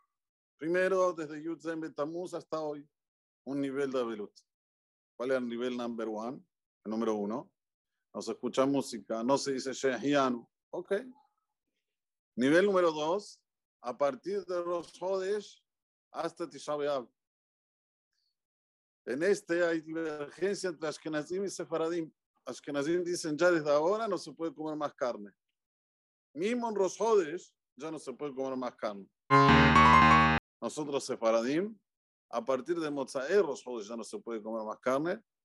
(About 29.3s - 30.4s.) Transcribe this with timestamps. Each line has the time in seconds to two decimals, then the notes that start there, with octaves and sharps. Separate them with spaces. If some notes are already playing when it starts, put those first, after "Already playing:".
Already playing: C#3 C6
29.48 D#2
29.75 D#2 C#6
29.85 B5
29.93 C6
30.02 D#2
30.11 C#6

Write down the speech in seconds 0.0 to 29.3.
Primero, desde Yutzem Betamuz hasta hoy, un nivel de Abelut. ¿Cuál es el nivel number one? El número uno. No se escucha música, no se dice Shehianu. Ok. Nivel número dos, a partir de los Hodesh hasta Tisha En este hay divergencia entre Ashkenazim y Sefaradim. Ashkenazim dicen ya desde ahora no se puede comer más carne. Mismo en los Hodesh ya no se puede comer más carne.